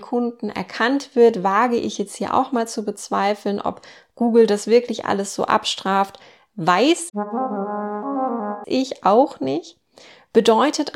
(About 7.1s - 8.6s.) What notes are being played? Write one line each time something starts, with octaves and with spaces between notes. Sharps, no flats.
G#3
A#3
C4
G#3
G3
G#3
C#4
C4
A#3
G#3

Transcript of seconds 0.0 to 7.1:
Kunden erkannt wird, wage ich jetzt hier auch mal zu bezweifeln, ob Google das wirklich alles so abstraft, weiß